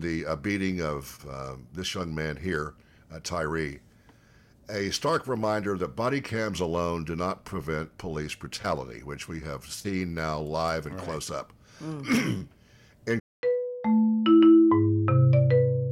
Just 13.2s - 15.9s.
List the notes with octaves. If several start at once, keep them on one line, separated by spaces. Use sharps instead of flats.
B4
A3
E4
E4
G#2
C3
D5
B4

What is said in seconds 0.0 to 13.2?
the uh, beating of uh, this young man here, uh, Tyre. A stark reminder that body cams alone do not prevent police brutality, which we have seen now live and close up. in